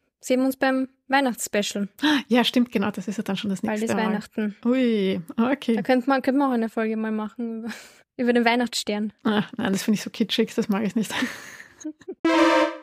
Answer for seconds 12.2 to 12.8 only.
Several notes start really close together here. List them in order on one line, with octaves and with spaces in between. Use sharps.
E4 C5 D#4 D5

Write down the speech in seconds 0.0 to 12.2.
sehen wir uns beim Weihnachtsspecial. Ja, stimmt, genau, das ist ja dann schon das nächste Bald ist Weihnachten. Ui, okay. Da könnte man, könnte man auch eine Folge mal machen über, über den Weihnachtsstern. Ah, nein, das finde ich so kitschig, das mag ich nicht.